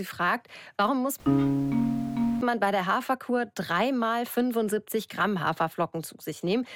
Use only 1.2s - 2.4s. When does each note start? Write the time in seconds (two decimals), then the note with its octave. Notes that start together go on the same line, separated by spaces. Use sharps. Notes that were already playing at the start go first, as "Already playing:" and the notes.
1.26 C#3 D#4
1.72 A#3
2.17 A#3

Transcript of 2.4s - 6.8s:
man bei der Haferkur dreimal 75 Gramm Haferflocken zu sich nehmen?